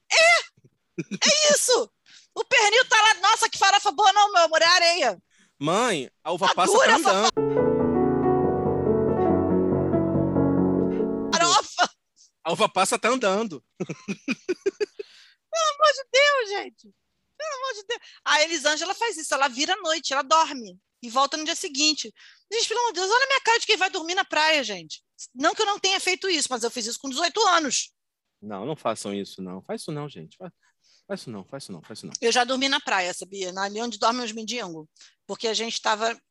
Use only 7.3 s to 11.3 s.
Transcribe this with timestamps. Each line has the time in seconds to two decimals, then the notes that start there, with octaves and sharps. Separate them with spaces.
7.37 C#3 A4
7.57 E2 B4
7.65 A4
7.79 E2
7.94 F#4
8.01 C#3
8.23 C#3 F#4
8.44 F#1
8.66 F#1
8.86 A3
9.08 F#1 A4
9.17 F#4
9.25 E4
9.29 F#2 F#4
9.50 F#3
9.72 F#1
9.93 F#1 E4
10.14 F#1
10.35 F#1 C#4
10.57 F#3
10.78 A3
10.99 A3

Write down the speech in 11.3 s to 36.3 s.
farofa! A uva passa tá andando. Pelo amor de Deus, gente! Pelo amor de Deus! A Elisângela faz isso, ela vira à noite, ela dorme e volta no dia seguinte. Gente, pelo amor de Deus, olha a minha cara de quem vai dormir na praia, gente. Não que eu não tenha feito isso, mas eu fiz isso com 18 anos. Não, não façam isso, não. Faz isso não, gente. Faz, faz isso não, faz isso não, faz isso não. Eu já dormi na praia, sabia? Ali onde dormem os mendigos. Porque a gente estava.